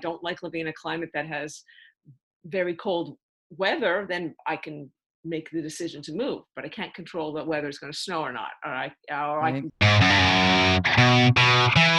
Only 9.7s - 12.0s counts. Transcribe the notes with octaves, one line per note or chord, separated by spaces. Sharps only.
G#2
F#2
G2
F#2
B2
B2
E3